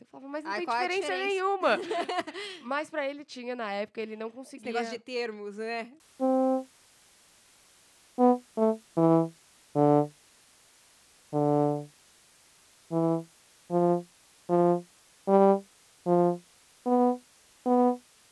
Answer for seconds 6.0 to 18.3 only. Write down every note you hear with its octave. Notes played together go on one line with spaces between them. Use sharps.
C4
B3
A3
E3
D3
D3
E3
F3
F3
G3
F3
B3
B3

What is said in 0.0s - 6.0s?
Eu falava, mas não Ai, tem é diferença, diferença? nenhuma. mas pra ele tinha na época, ele não Esse conseguia. negócio de termos, né?